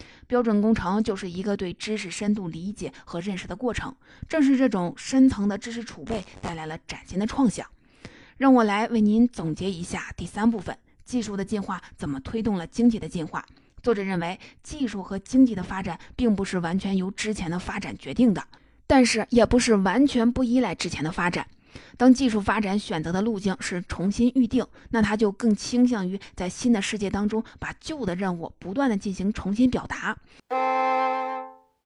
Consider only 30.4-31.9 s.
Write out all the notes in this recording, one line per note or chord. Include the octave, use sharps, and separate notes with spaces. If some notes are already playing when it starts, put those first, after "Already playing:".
C4 A4